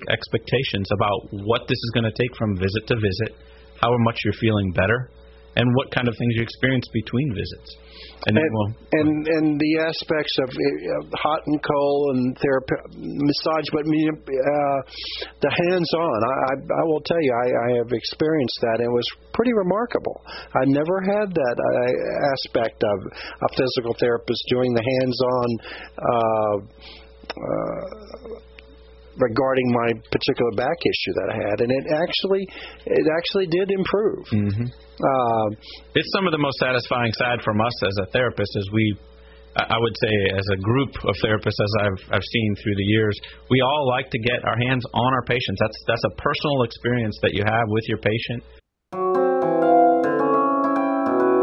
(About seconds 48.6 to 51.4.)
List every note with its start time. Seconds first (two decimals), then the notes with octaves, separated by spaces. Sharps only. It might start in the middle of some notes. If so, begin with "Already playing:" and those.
48.92 F#3
49.14 C4
49.42 E3
49.62 F5
50.03 D3
50.19 C#4
50.34 E5
50.64 E4
50.76 G5
51.06 B2
51.20 B4